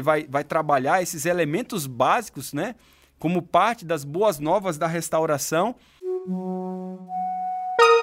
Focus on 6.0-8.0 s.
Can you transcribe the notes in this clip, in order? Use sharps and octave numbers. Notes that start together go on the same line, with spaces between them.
F#4
F#3
F#5
A#4 D#6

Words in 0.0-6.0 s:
vai, vai trabalhar esses elementos básicos, né? Como parte das boas novas da restauração,